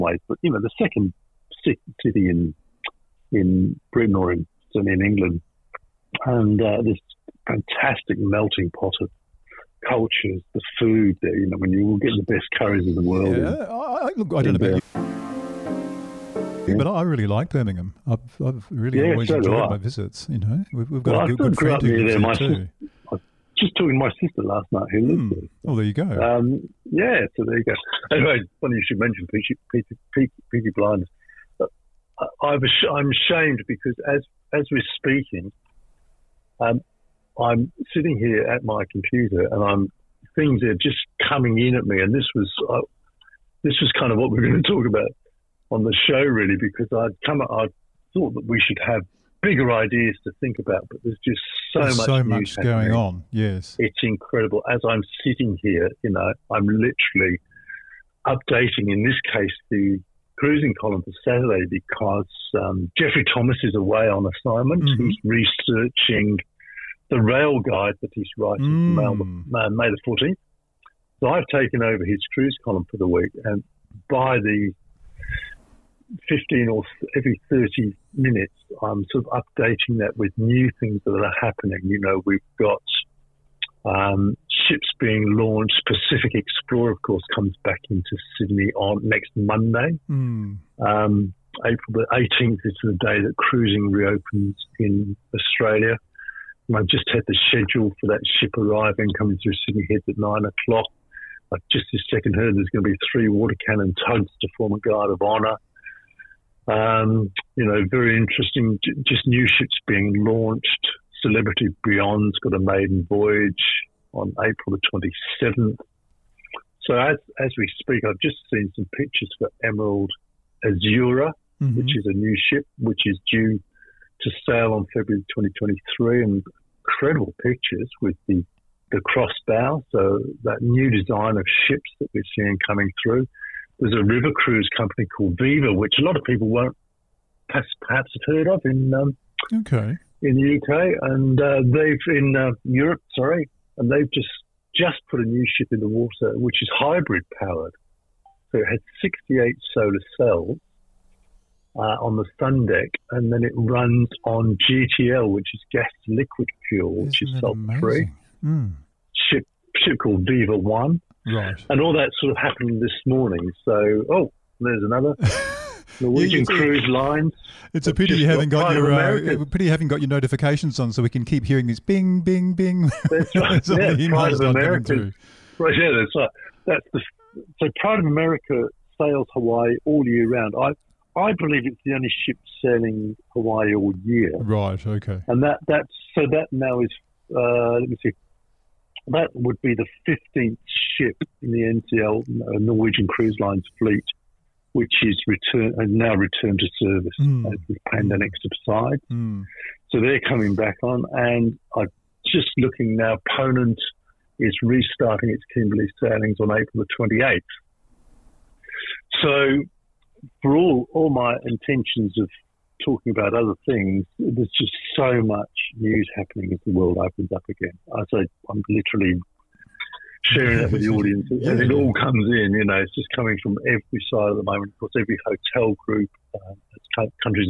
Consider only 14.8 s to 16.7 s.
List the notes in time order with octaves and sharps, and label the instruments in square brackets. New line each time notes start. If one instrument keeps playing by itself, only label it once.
[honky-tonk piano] A2 F3 C4 [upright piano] C#4
[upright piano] C4
[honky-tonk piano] C#3 F#3 C4 D#4 [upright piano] C#4
[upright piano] C#4
[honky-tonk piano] C#3 F#3 A3 D#4 A4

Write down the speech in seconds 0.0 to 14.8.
ways. But you know, the second city in in Britain or in in England, and uh, this fantastic melting pot of cultures, the food there. You know, when you will get the best curries in the world. Yeah, in, I, look, I don't know about